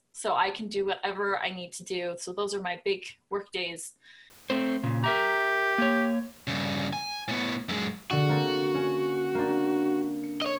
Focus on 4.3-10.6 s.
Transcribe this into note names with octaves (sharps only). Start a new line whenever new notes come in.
A3 C4 C5
A#2 C#3
G4 A#4 E5 A#5
A#3 C#5
G2 C#3
G#5
A2 B3
F#2 G#3
D3 D4 F#4
A#3 C4 A4
C#4
A#3 C4 D4
C#7
C#5 D#5